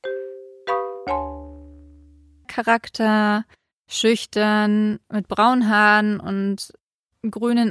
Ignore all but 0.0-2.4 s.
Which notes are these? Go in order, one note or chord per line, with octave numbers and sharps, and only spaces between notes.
G4 C5
G4 B4 F5 B5 C#6 D#6
D2 C#5 G#5 A5 C6